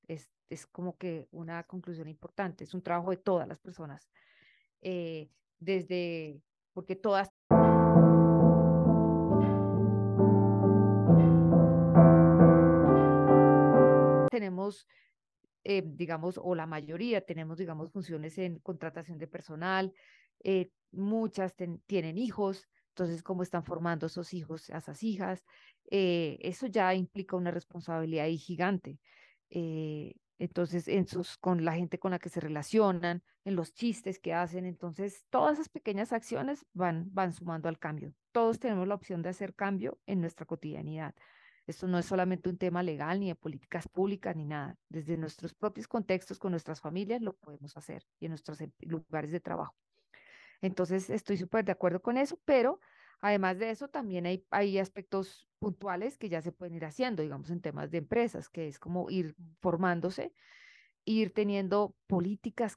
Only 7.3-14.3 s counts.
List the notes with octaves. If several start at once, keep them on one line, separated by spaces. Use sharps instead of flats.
E2 E3 A3 C4 E4
E2 E3 A3 C4 E4
E2 E3 A3 C4 E4
E2 E3 A3 C4 E4
A2 G3 D4 G4
A2 G3 D4 G4
A2 G3 D4 G4
A2 G3 D4 G4
E2 E3 C4 E4
E2 E3 C4 E4
E2 E3 C4 E4
E2 E3 C4 E4
D3 C4 G4
D3 C4 G4
D3 C4 G4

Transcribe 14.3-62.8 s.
tenemos, eh, digamos, o la mayoría tenemos, digamos, funciones en contratación de personal, eh, muchas tienen hijos, entonces cómo están formando esos hijos, esas hijas, eh, eso ya implica una responsabilidad ahí gigante. Eh, entonces, en sus, con la gente con la que se relacionan, en los chistes que hacen, entonces todas esas pequeñas acciones van, van sumando al cambio. Todos tenemos la opción de hacer cambio en nuestra cotidianidad. Esto no es solamente un tema legal ni de políticas públicas ni nada. Desde nuestros propios contextos con nuestras familias lo podemos hacer y en nuestros lugares de trabajo. Entonces, estoy súper de acuerdo con eso, pero además de eso, también hay, hay aspectos puntuales que ya se pueden ir haciendo, digamos, en temas de empresas, que es como ir formándose, ir teniendo políticas